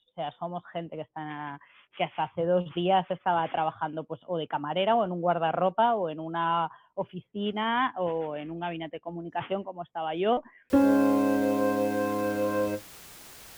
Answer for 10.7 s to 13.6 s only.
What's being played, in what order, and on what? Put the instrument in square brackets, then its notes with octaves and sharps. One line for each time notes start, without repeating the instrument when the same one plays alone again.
[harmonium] G#2 C5 [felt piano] C#4